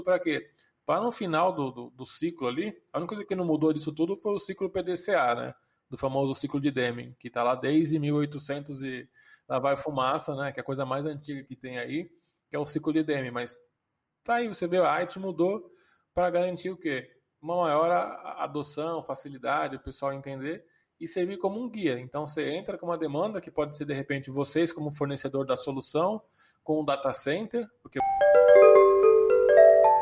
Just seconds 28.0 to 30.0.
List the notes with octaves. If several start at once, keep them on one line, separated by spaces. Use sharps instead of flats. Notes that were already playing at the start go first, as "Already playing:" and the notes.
Already playing: G5
D5
B4
D5
G4
A4
G4
A4
B4
D5
E5
A5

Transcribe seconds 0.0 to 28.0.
para quê? para no final do, do, do, ciclo ali, a única coisa que não mudou disso tudo foi o ciclo PDCA, né? Do famoso ciclo de Deming, que está lá desde 1800 e lá vai fumaça, né? Que é a coisa mais antiga que tem aí, que é o ciclo de Deming. Mas tá aí, você vê, a IT mudou para garantir o quê? Uma maior adoção, facilidade, o pessoal entender e servir como um guia. Então você entra com uma demanda que pode ser de repente vocês como fornecedor da solução, com o data center, porque